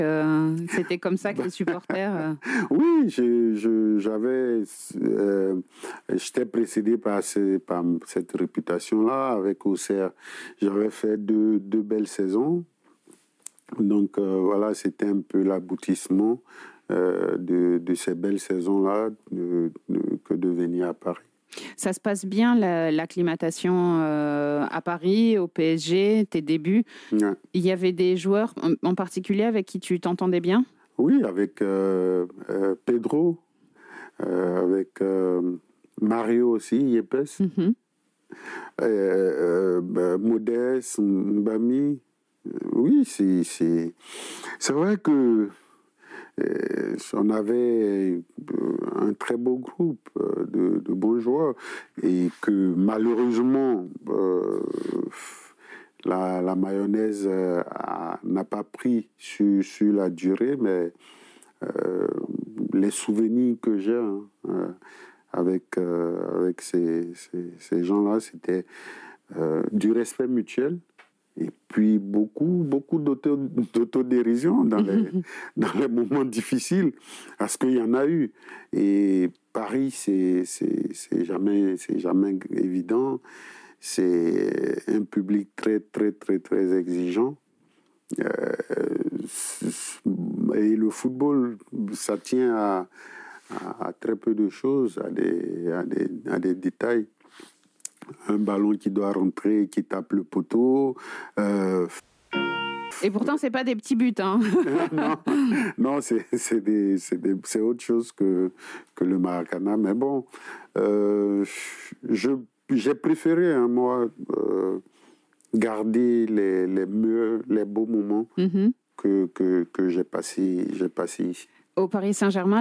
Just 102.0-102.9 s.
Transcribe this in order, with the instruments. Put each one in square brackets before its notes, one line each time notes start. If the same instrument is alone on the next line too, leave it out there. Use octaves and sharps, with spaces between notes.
[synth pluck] C#3 F3 G#3 C#4 F4 [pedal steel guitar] A#4